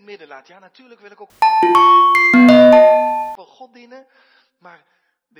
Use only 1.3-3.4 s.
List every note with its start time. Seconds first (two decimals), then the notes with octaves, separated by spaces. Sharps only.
1.42 A5
1.63 F4
1.75 C#6
2.15 C7
2.34 B3
2.49 D#5
2.73 A5